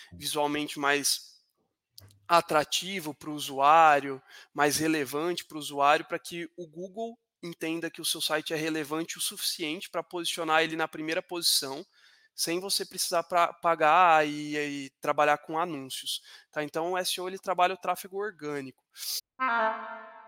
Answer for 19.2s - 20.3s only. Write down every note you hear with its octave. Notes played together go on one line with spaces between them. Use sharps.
C4
A#3
A3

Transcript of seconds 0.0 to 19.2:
visualmente mais atrativo para o usuário, mais relevante para o usuário, para que o Google entenda que o seu site é relevante o suficiente para posicionar ele na primeira posição, sem você precisar pra, pagar e, e, trabalhar com anúncios. Tá? Então o SEO ele trabalha o tráfego orgânico.